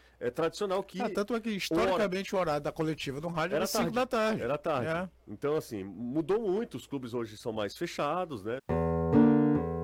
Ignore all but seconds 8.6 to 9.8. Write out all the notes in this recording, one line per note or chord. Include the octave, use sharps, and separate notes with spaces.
E2
D3 A#3 D4
E2